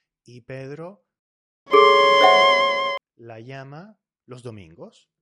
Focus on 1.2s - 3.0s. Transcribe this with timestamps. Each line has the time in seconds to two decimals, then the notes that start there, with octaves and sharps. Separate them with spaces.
1.73 G#4 A4 C#5 C6
2.21 C5 E5 F#5